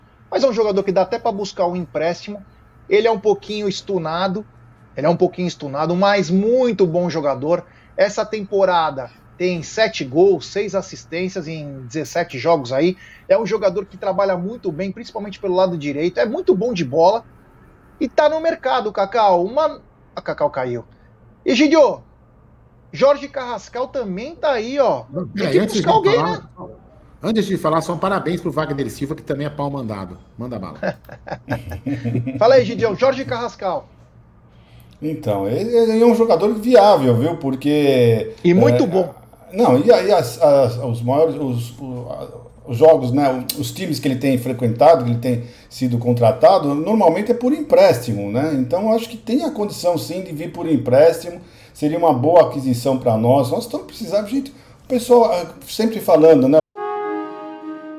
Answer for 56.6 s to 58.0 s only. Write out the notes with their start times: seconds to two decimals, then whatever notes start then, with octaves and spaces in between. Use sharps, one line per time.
56.77 F#4 G#4
57.05 D#4
57.62 D#4